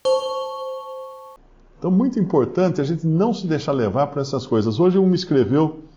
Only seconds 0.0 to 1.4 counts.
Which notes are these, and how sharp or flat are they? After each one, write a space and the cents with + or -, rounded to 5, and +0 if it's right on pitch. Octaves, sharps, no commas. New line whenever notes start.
C5 +0 A5 -10 C#6 +0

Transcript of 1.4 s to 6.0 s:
Então, muito importante a gente não se deixar levar para essas coisas. Hoje um me escreveu